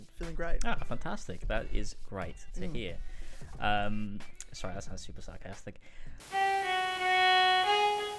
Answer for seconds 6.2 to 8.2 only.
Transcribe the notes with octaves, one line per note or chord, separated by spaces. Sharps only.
G4
F#4
F#4
G#4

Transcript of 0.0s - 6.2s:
Feeling great. Ah, fantastic. That is great to hear. Um, sorry, that sounds super sarcastic.